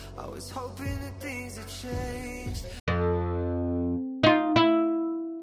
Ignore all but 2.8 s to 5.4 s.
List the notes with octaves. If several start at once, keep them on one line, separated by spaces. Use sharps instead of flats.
F2
D#4 F4
E4